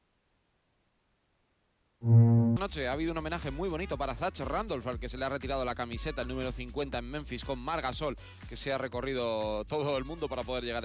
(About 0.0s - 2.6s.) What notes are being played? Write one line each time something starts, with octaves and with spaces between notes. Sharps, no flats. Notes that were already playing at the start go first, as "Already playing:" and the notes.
A#2